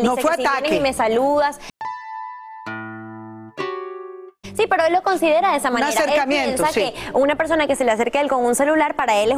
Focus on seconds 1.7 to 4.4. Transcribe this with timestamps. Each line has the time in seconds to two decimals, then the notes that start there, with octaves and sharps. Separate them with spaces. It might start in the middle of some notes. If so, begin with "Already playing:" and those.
1.81 A5 B5
2.66 A2
3.57 F#4 G4 C#5